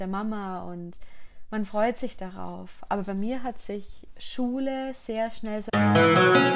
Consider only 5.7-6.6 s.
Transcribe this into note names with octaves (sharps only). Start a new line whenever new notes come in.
G#2
E3
F#3
C#4